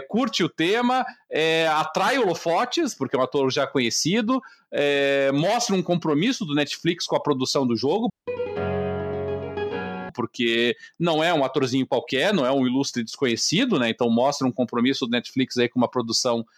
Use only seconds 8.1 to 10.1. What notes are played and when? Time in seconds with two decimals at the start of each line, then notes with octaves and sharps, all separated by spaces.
8.27 B4
8.37 A#4
8.46 G#4
8.56 F#2 C#3 G#3 C#4
8.99 E4
9.13 F#4
9.28 G#4
9.42 A#4
9.57 G#4
9.71 B2 F#3 C#4 A#4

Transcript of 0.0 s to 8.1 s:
curte o tema, é, atrai holofotes, porque é um ator já conhecido, é, mostra um compromisso do Netflix com a produção do jogo,